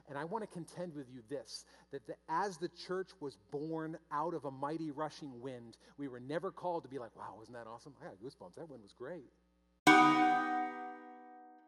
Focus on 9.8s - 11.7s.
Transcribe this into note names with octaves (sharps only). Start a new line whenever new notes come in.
B3 D#4 G4 F#5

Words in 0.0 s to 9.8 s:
And I want to contend with you this that the, as the church was born out of a mighty rushing wind, we were never called to be like, wow, wasn't that awesome? I got goosebumps. That wind was great